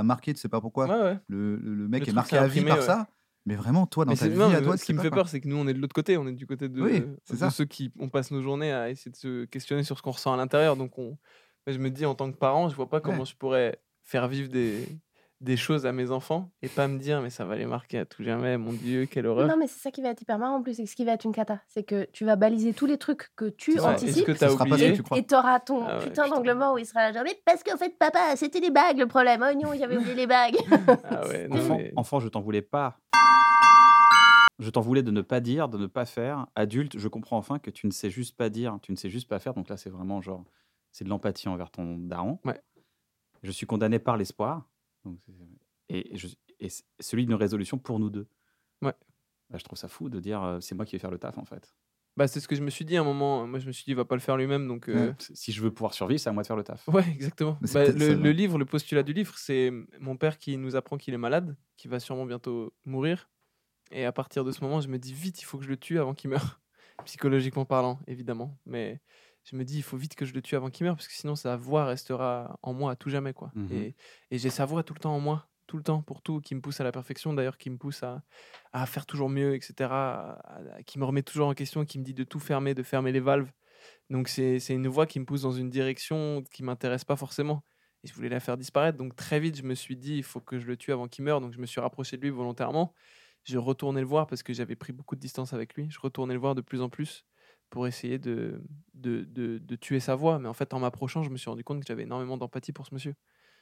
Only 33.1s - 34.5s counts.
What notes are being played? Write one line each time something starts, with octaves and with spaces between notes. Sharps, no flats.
A#5 D6 G6 C7
A#5 D6 G6 C7
F6 G#6 C#7 F#7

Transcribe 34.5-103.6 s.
Je t'en voulais de ne pas dire, de ne pas faire. Adulte, je comprends enfin que tu ne sais juste pas dire, tu ne sais juste pas faire. Donc là, c'est vraiment genre, c'est de l'empathie envers ton daron. Ouais. Je suis condamné par l'espoir. Et, et je- et celui d'une résolution pour nous deux. Ouais. Bah, je trouve ça fou de dire, euh, c'est moi qui vais faire le taf en fait. Bah, c'est ce que je me suis dit à un moment. Moi, je me suis dit, il va pas le faire lui-même. Donc, euh, Si je veux pouvoir survivre, c'est à moi de faire le taf. Ouais, exactement. Bah, le, livre, le postulat du livre, c'est mon père qui nous apprend qu'il est malade, qui va sûrement bientôt mourir. Et à partir de ce moment, je me dis vite, il faut que je le tue avant qu'il meure. Psychologiquement parlant, évidemment. Mais je me dis, il faut vite que je le tue avant qu'il meure, parce que sinon sa voix restera en moi à tout jamais. quoi. Mhm. Et, et j'ai sa voix tout le temps en moi, tout le temps, pour tout, qui me pousse à la perfection, d'ailleurs, qui me pousse à, à faire toujours mieux, etc. qui me remet toujours en question, qui me dit de tout fermer, de fermer les valves. Donc c'est c'est une voix qui me pousse dans une direction qui m'intéresse pas forcément. Et je voulais la faire disparaître. Donc très vite, je me suis dit, il faut que je le tue avant qu'il meure. Donc je me suis rapproché de lui volontairement. Je retournais le voir parce que j'avais pris beaucoup de distance avec lui. Je retournais le voir de plus en plus pour essayer de, de, de, de tuer sa voix. Mais en fait, en m'approchant, je me suis rendu compte que j'avais énormément d'empathie pour ce monsieur.